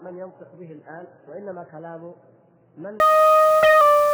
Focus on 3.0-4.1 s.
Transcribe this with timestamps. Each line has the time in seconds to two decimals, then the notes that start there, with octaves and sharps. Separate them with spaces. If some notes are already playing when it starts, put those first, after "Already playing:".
Already playing: D#5
3.63 D#5
3.81 D5